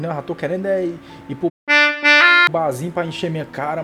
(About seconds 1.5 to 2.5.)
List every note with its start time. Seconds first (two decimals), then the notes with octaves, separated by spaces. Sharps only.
1.69 D4
2.04 D4
2.21 F4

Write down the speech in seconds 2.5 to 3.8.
barzinho para encher minha cara,